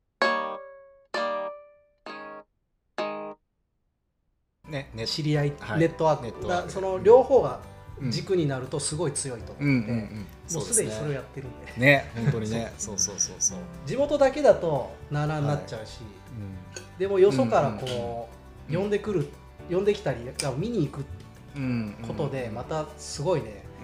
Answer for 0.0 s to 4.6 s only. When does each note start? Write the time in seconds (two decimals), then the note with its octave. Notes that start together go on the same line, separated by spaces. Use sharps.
0.22 D#3 G3 A#3 C#5
1.14 D#3 G3 A#3 D5
2.06 D#3 G#3 C#4
2.98 D#3 G#3